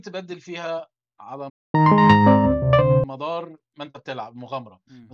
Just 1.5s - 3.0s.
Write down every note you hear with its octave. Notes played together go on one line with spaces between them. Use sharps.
D#3 A#5
C6
G#3
A#5
G#2 A#5
C4 D5
D2
C3
D5
D3 C5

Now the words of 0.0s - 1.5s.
تبدل فيها على